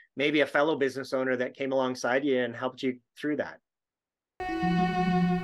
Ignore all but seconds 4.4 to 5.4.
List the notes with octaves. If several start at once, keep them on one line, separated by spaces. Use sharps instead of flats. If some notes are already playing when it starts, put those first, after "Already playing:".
Already playing: F#4
E4
F3
G#3
F3
F3
F3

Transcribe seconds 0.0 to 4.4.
maybe a fellow business owner that came alongside you and helped you through that.